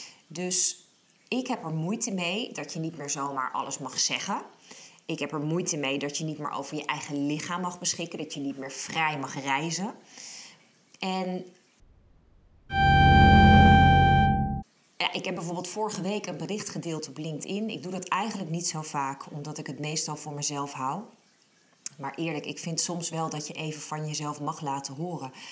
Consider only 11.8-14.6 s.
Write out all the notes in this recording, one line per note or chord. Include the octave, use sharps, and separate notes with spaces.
F1 C#2 G5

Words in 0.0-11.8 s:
Dus ik heb er moeite mee dat je niet meer zomaar alles mag zeggen. Ik heb er moeite mee dat je niet meer over je eigen lichaam mag beschikken, dat je niet meer vrij mag reizen. En